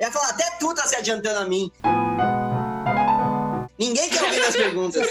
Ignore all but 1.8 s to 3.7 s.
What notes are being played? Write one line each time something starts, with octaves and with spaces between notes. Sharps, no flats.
A2 F3 B3 G#5
B2 G#3 B3 F#5
C#3 F#3 A3
C#3 G#3 B3 F5
G#5
A5
D3 G#3 B3
B2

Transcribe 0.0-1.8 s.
ia falar, até tu tá se adiantando a mim.